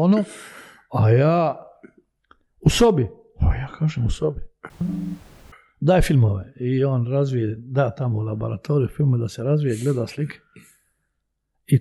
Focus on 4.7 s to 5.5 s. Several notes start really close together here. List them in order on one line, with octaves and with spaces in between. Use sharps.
F3 G3 D4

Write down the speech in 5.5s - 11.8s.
Daj filmove. I on razvije, da tamo u laboratoriju filmove da se razvije, gleda slike. I